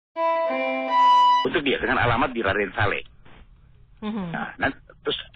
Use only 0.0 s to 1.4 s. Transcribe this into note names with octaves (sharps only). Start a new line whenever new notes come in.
E4
C4
B5